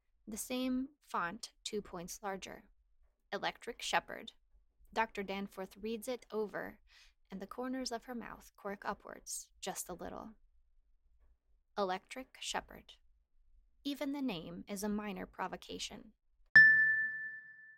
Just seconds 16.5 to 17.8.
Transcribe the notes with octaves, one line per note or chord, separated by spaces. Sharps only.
A6